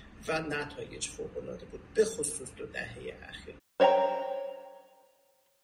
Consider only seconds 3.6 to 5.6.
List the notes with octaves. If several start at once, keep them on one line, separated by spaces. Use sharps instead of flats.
C5 C#5 D#5 G5 A#5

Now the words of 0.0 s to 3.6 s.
و نتایج فوق العاده بود. به خصوص تو دهه اخیر.